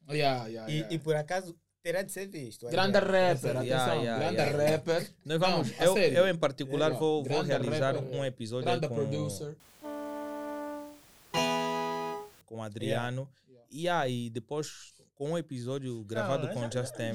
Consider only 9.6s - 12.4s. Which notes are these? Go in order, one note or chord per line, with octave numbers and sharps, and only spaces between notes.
A3 D4
E3 B3 G#4 B5